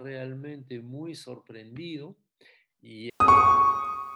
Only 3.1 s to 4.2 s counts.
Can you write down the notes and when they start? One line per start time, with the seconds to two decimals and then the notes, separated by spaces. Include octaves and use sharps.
3.20 D#6
3.28 C#6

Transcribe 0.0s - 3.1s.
realmente muy sorprendido y